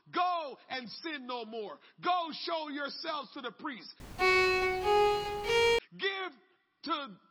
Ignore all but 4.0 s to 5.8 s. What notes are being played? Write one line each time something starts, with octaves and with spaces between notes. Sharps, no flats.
F#4
G#4
A#4